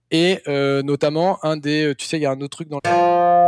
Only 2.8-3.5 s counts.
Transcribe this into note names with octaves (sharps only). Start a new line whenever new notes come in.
F3